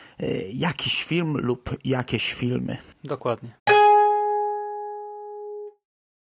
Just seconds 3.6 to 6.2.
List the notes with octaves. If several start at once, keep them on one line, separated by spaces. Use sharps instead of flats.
G#4 G#5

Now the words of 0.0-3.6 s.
e, jakiś film lub jakieś filmy. Dokładnie.